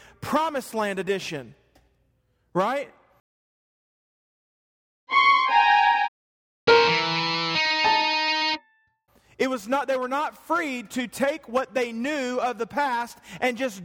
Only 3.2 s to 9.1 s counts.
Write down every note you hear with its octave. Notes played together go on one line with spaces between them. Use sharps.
C6 C#6
G5 G#5 A#5
C#4 A#4 C5
E3
D#4
A5